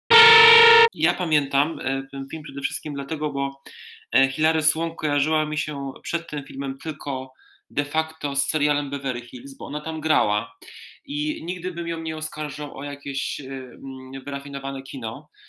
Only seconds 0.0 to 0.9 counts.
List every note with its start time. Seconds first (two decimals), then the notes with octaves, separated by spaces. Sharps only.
0.11 A4 A#4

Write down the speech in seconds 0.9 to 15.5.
Ja pamiętam e, ten film przede wszystkim dlatego, bo e, Hilary Swank kojarzyła mi się przed tym filmem tylko de facto z serialem Beverly Hills, bo ona tam grała i nigdy bym ją nie oskarżał o jakieś mm, wyrafinowane kino.